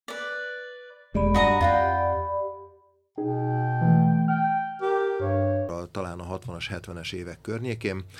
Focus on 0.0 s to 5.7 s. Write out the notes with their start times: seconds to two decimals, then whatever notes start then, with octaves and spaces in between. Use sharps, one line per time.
0.08 B4 D5
1.14 E1 G#3 G4 D5 B5
1.34 G2 F#4 D#5 A#5
1.61 F2 F4 F#5 G5
3.18 B2 D#4 G#4 G5
3.81 E3 A3
4.28 G5 F6
4.82 G4 A#4
5.20 G2 C#5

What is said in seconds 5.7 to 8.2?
a, talán a 60-as, 70-es évek környékén,